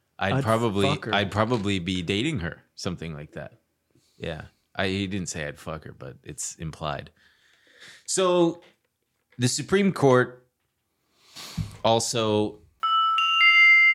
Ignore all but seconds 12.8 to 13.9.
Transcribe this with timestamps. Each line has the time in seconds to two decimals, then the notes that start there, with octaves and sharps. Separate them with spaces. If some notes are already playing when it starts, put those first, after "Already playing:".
12.83 E6
13.18 F7
13.41 C7